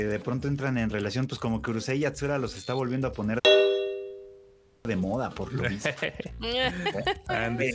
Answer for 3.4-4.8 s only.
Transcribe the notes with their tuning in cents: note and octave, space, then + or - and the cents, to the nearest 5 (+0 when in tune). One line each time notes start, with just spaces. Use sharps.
G4 +15 B4 +5 D#5 -15